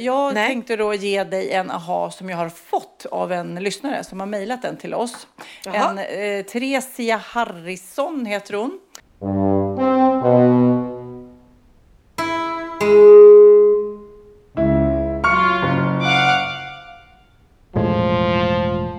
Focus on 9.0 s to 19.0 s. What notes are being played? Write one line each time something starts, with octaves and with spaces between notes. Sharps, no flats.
G2
C4
B2
E4
G#3
C#2 E4
F#3 F4 C#6 F6 C#7
F#1
F5 F#5 D6
E1 A2 F3 G#3